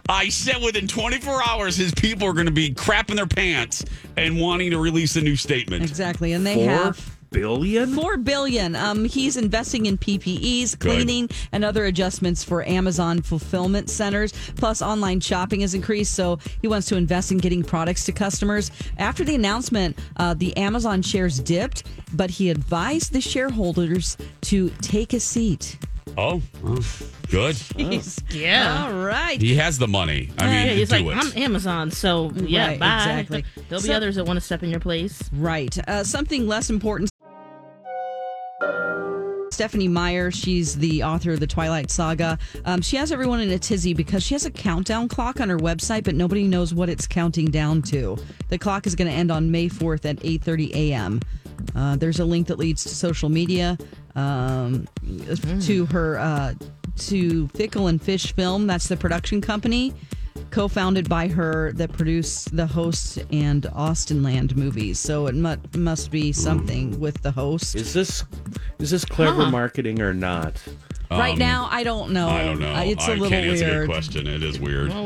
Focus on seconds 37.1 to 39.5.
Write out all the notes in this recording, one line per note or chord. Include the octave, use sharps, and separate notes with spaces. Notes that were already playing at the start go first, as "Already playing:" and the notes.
C#3 G3 D#4
C5 F#5
B1 F2 F3 G4 B4 D5 D#5 F6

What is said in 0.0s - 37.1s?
I said within 24 hours, his people are going to be crapping their pants and wanting to release a new statement. exactly, and they Four have billion? Four billion. Um, he's investing in PPEs, cleaning, and other adjustments for Amazon fulfillment centers. Plus, online shopping has increased, so he wants to invest in getting products to customers. After the announcement, uh, the Amazon shares dipped, but he advised the shareholders to take a seat. Oh, well, good. Yeah. All right. He has the money. I mean, yeah, he's do like, it. I'm Amazon, so yeah, Right, bye. exactly. There'll be So- others that want to step in your place. Right. Uh, something less important.